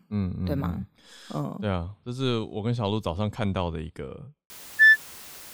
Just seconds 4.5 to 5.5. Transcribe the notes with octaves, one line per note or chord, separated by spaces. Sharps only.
A6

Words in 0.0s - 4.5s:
嗯，对吗？嗯，对啊，这是我跟小鹿早上看到的一个。